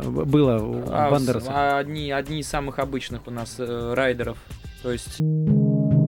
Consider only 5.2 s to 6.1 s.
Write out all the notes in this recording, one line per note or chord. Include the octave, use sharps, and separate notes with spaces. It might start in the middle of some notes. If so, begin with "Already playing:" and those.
Already playing: D#3
C#3 G#3
C3 D#3